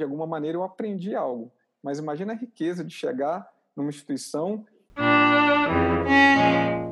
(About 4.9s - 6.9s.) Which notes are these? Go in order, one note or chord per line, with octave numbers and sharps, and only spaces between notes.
A#2 G3 D4
F2 C#3 E3 G3
C#4
A#2 F3 G#3